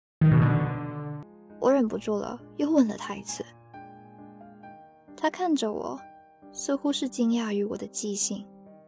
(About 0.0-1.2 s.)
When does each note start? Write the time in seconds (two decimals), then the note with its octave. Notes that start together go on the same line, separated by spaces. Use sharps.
0.21 D#3
0.32 B2
0.42 D3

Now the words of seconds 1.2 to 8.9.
我忍不住了，又问了他一次。他看着我，似乎是惊讶于我的记性，